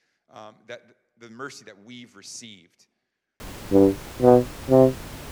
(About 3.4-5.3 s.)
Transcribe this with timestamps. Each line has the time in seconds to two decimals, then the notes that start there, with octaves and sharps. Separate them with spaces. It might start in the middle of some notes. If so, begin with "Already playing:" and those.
3.72 G2
4.22 B2
4.70 C3